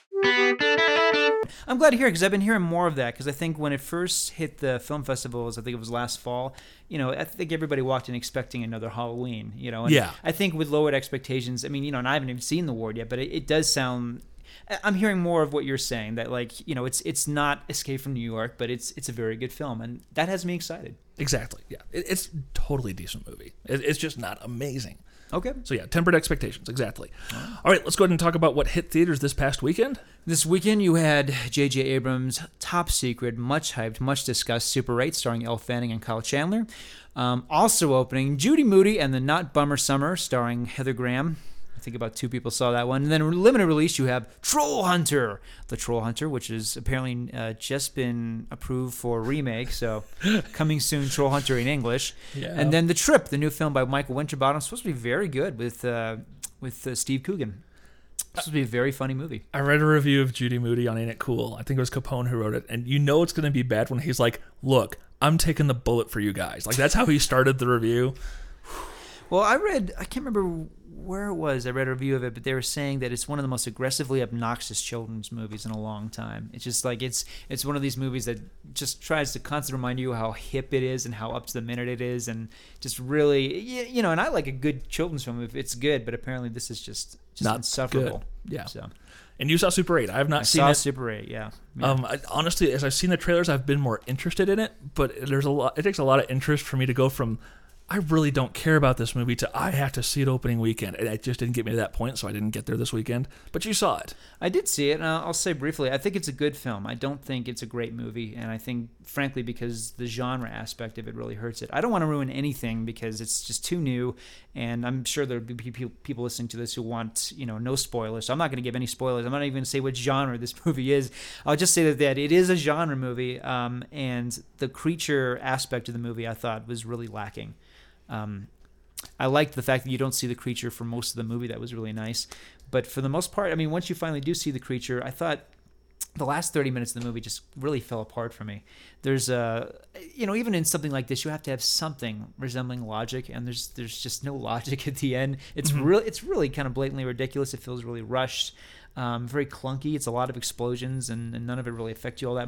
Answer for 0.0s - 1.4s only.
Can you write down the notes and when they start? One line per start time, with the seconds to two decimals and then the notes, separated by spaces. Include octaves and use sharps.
0.13 G4
0.24 B3
0.37 G4
0.60 D4 A4
0.78 E4
0.88 D4
0.96 E4
1.14 D4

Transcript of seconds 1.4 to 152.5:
yeah. I'm glad to hear because I've been hearing more of that because I think when it first hit the film festivals, I think it was last fall. You know, I think everybody walked in expecting another Halloween. You know, and Yeah. I think with lowered expectations, I mean, you know, and I haven't even seen the ward yet, but it, it does sound. I'm hearing more of what you're saying that like you know it's it's not Escape from New York, but it's it's a very good film, and that has me excited. Exactly. Yeah, it, it's totally decent movie. It, it's just not amazing. Okay. So yeah, tempered expectations. Exactly. All right, let's go ahead and talk about what hit theaters this past weekend. This weekend, you had J.J. Abrams' top secret, much hyped, much discussed Super 8 starring Elle Fanning and Kyle Chandler. Um, also opening, Judy Moody and the Not Bummer Summer starring Heather Graham. I think about two people saw that one. And then limited release, you have Troll Hunter, the Troll Hunter, which has apparently uh, just been approved for remake. So coming soon, Troll Hunter in English. Yeah. And then The Trip, the new film by Michael Winterbottom, supposed to be very good with uh, with uh, Steve Coogan. This would be a very funny movie. I read a review of Judy Moody on Ain't It Cool. I think it was Capone who wrote it, and you know it's going to be bad when he's like, "Look, I'm taking the bullet for you guys." Like that's how he started the review. Well, I read, I can't remember where it was. I read a review of it, but they were saying that it's one of the most aggressively obnoxious children's movies in a long time. It's just like it's it's one of these movies that just tries to constantly remind you how hip it is and how up to the minute it is, and just really, you know. And I like a good children's film if it's good, but apparently this is just just Not insufferable. good. Yeah. So And you saw Super 8. I have not I seen saw it. Super 8, yeah. yeah. Um, I, honestly, as I've seen the trailers, I've been more interested in it. But there's a lot. It takes a lot of interest for me to go from I really don't care about this movie to I have to see it opening weekend. And it just didn't get me to that point, so I didn't get there this weekend. But you saw it. I did see it, and I'll say briefly, I think it's a good film. I don't think it's a great movie, and I think, frankly, because the genre aspect of it really hurts it. I don't want to ruin anything because it's just too new, and I'm sure there'll be people listening to this who want, you know, no spoilers. So I'm not going to give any spoilers. I'm not even going to say what genre this movie is. I'll just say that, that it is a genre movie, um, and the creature aspect of the movie I thought was really lacking. Um, I liked the fact that you don't see the creature for most of the movie. That was really nice. But for the most part, I mean, once you finally do see the creature, I thought the last 30 minutes of the movie just really fell apart for me. There's a, you know, even in something like this, you have to have something resembling logic, and there's there's just no logic at the end. It's really it's really kind of blatantly ridiculous. It feels really rushed, um, very clunky. It's a lot of explosions, and, and none of it really affect you all that